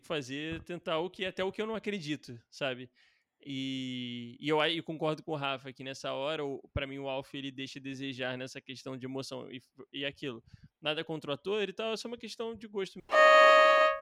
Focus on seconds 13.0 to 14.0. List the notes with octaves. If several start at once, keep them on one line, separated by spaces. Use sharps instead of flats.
C#5 D#5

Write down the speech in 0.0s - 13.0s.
que fazer, tentar o que até o que eu não acredito, sabe? E, e eu, eu, concordo com o Rafa que nessa hora, para mim, o Alf ele deixa a desejar nessa questão de emoção e, e aquilo. Nada contra o ator e tal, é só uma questão de gosto